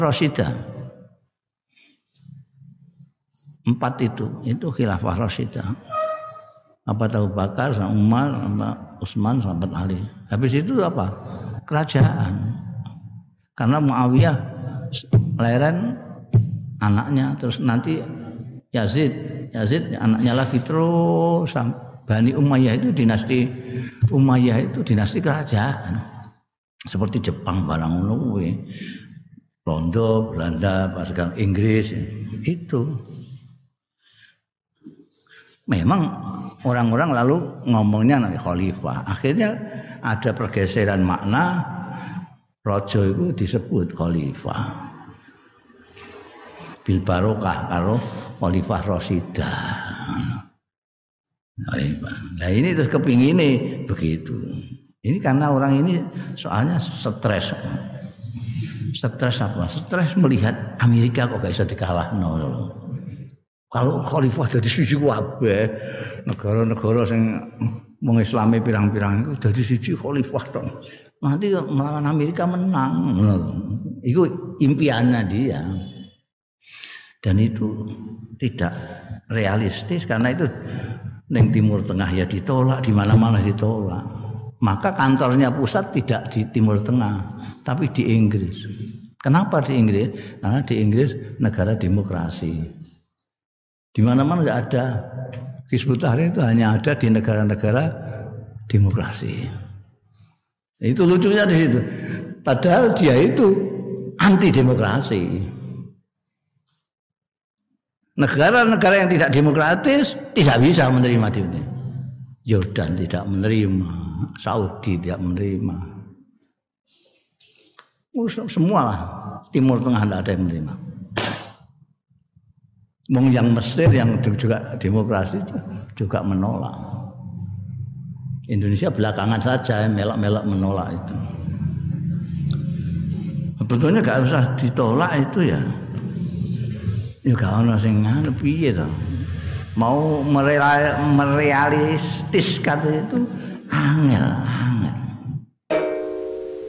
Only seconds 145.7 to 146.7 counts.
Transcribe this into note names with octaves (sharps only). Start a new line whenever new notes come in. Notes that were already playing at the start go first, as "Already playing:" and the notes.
D#4 F#4 A4 A#4 C5 D#5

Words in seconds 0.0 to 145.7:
Rasidah. Empat itu, itu khilafah Rasidah. Apa tahu Bakar, sama Umar, sama Utsman, sama Ali. Habis itu apa? Kerajaan. Karena Muawiyah leren anaknya terus nanti Yazid Yazid anaknya lagi terus Bani Umayyah itu dinasti Umayyah itu dinasti kerajaan seperti Jepang barang ngono Londo, Belanda, pas Inggris itu memang orang-orang lalu ngomongnya nanti khalifah akhirnya ada pergeseran makna rojo itu disebut khalifah bil barokah karo Khalifah Rasidah. Nah ini terus kepingin begitu. Ini karena orang ini soalnya stres. Stres apa? Stres melihat Amerika kok gak bisa dikalah no. Kalau khalifah dari sisi wabe, negara-negara yang mengislami pirang-pirang itu dari sisi khalifah dong. Nanti melawan Amerika menang. Itu impiannya dia. Dan itu tidak realistis karena itu neng timur tengah ya ditolak di mana-mana ditolak. Maka kantornya pusat tidak di timur tengah tapi di Inggris. Kenapa di Inggris? Karena di Inggris negara demokrasi di mana-mana tidak ada Hizbut Tahrir itu hanya ada di negara-negara demokrasi itu lucunya di situ padahal dia itu anti demokrasi Negara-negara yang tidak demokratis tidak bisa menerima ini. Yordan tidak menerima, Saudi tidak menerima. Oh, semua lah Timur Tengah tidak ada yang menerima. Mong yang Mesir yang juga demokrasi juga menolak. Indonesia belakangan saja melak-melak menolak itu. Sebetulnya gak usah ditolak itu ya ya gak ana sing ngono piye to mau merealistiskan itu angel, angel.